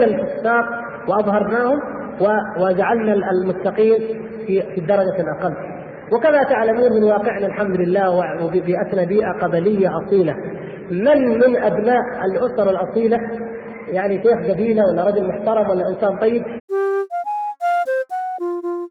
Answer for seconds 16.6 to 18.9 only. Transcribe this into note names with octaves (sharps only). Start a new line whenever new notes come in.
G4
F5
G#5
F5
C5
F#5
F4
F4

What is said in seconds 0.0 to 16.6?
الفساق وأظهرناهم وجعلنا المتقين في في الدرجة الأقل. وكما تعلمون من واقعنا الحمد لله وبيئتنا بيئة قبلية أصيلة. من من أبناء الاسر الأصيلة؟ يعني شيخ قبيله ولا رجل محترم ولا إنسان طيب